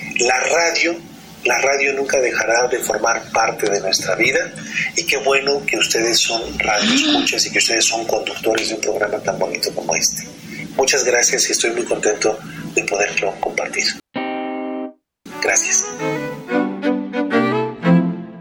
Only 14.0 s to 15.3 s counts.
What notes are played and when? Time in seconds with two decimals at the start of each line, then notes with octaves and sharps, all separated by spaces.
14.16 C4 D#4 G4